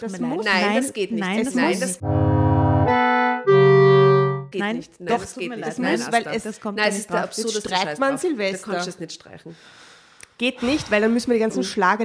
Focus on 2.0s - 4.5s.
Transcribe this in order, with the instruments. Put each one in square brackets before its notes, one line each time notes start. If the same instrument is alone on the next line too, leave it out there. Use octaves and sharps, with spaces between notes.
[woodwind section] F2 G#2 C#3
B3 A4 B4
C#3 F#3 G4